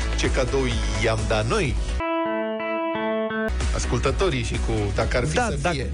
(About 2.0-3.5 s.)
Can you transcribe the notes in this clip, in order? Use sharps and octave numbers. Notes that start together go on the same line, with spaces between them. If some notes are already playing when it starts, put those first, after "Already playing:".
Already playing: E4
A3
E4
A3
A3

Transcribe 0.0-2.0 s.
ce cadou i-am dat noi